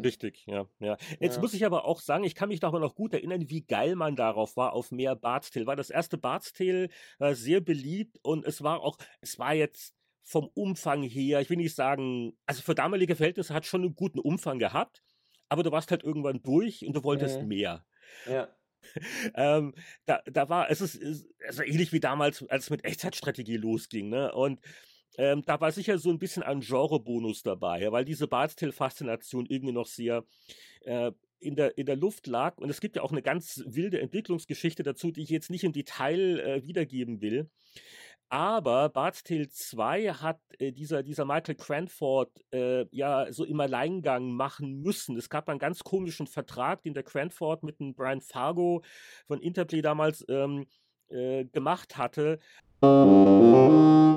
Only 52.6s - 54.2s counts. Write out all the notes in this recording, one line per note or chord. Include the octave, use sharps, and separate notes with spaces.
C#3
G2
G2
A#2
C3
D#3